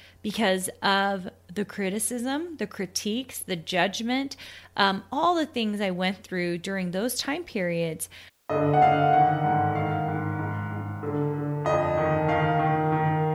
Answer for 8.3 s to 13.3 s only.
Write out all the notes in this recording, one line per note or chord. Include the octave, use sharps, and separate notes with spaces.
D3 D#5
F#5
D3 F5
D#3 F#5
G#2
D#3 F5
G#2
G#2
G#2
D3
D3
F2 D#5
D#3
D#3 F5
D#3
D#3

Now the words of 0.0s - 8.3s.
because of the criticism, the critiques, the judgment, um, all the things I went through during those time periods